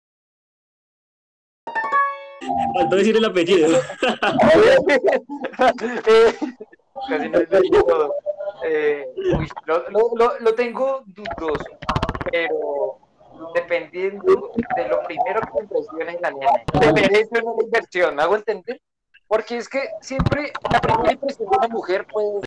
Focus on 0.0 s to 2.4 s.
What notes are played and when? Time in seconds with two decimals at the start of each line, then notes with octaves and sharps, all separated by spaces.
1.67 A#5
1.75 A5
1.84 C#6
1.92 C#5